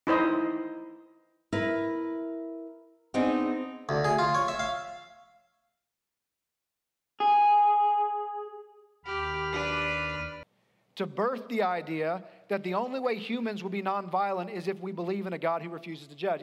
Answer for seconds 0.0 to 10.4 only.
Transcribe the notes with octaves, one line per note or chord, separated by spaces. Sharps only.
D#4 E4 C5 D#5
E4 A#4 B4
B3 C4 D4 D#4 G#4
D2
G#4
F4
C#5
E5
F5
G#4
D#2 G4 B5 F6
D4 B4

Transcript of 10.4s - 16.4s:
to birth the idea that the only way humans will be nonviolent is if we believe in a God who refuses to judge.